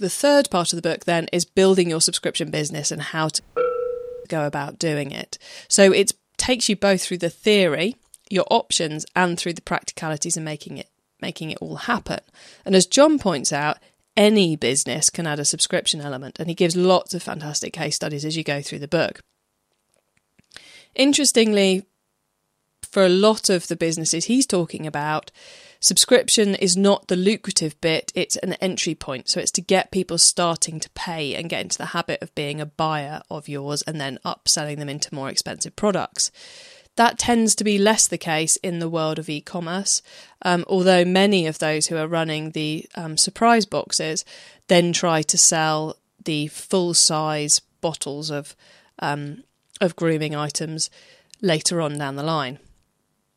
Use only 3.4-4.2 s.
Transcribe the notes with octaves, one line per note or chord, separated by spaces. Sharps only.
A#4 B4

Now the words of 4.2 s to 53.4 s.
go about doing it. So it takes you both through the theory, your options, and through the practicalities of making it making it all happen. And as John points out, any business can add a subscription element, and he gives lots of fantastic case studies as you go through the book. Interestingly, for a lot of the businesses he's talking about, subscription is not the lucrative bit, it's an entry point. So it's to get people starting to pay and get into the habit of being a buyer of yours and then upselling them into more expensive products. That tends to be less the case in the world of e commerce, um, although many of those who are running the um, surprise boxes then try to sell the full size bottles of, um, of grooming items later on down the line.